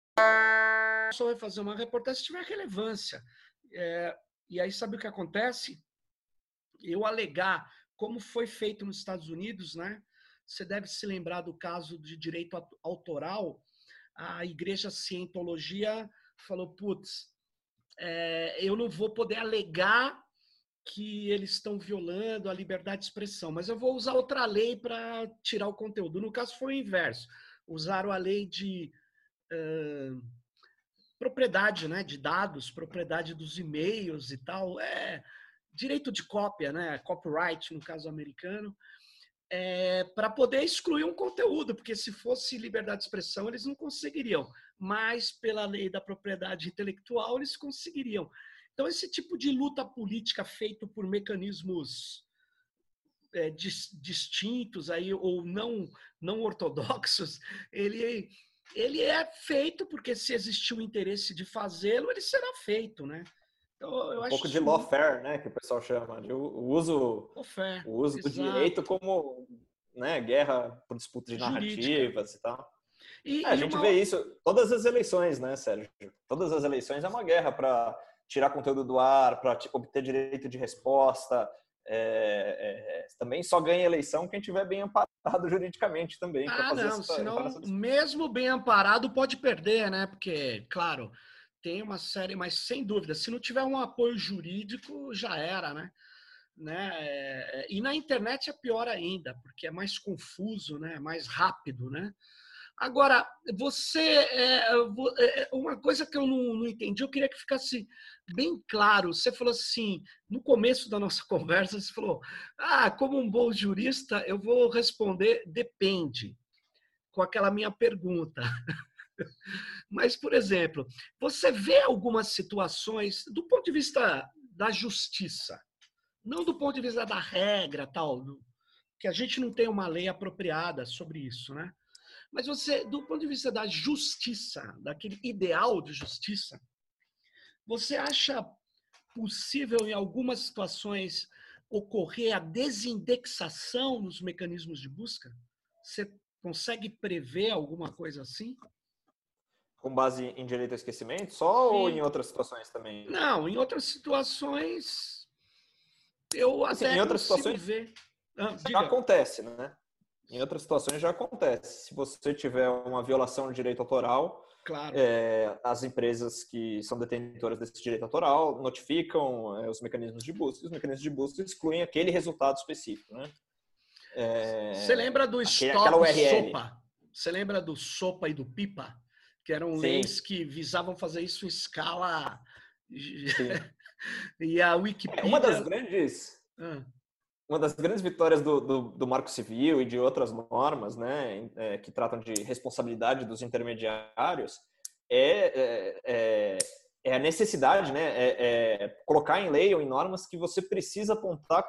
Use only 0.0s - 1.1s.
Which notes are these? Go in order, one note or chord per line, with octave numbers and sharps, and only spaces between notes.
A3